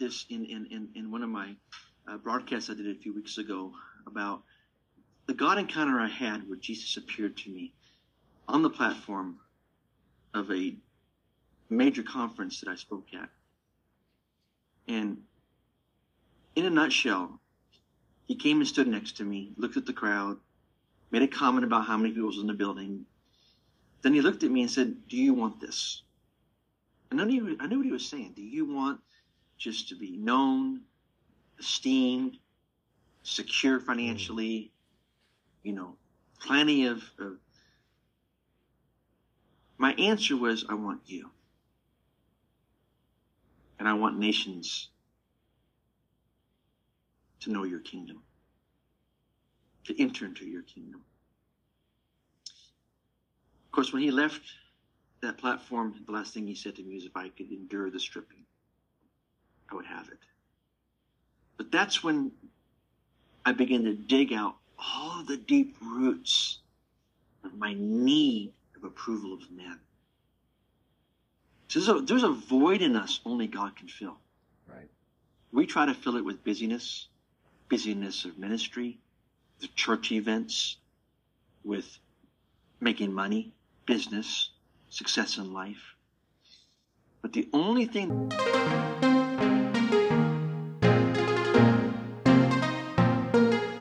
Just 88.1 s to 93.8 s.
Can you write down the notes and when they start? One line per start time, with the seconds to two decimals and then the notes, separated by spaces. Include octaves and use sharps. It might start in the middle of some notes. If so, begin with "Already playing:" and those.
Already playing: A#2 G#3 C4
88.31 D#5
88.39 C5
88.46 A#4
88.53 C4 C5
88.67 D#3 A#3
89.02 C4 C5
89.38 C3 G#3 C4
89.74 A#3 A#4
89.92 G#4
90.10 D#3 A#3
90.82 A#2 F3 G#3 C4 G#4
91.15 G#4
91.18 F4
91.28 G#4
91.36 F4
91.45 G#4
91.54 A#2 G#3 A#3 C4 A#4
92.25 C3 F3 A#3 C4 C5
92.51 C5
92.62 D#4 D#5
92.98 A#2 F3 C4
93.34 A#3 A#4
93.52 G#4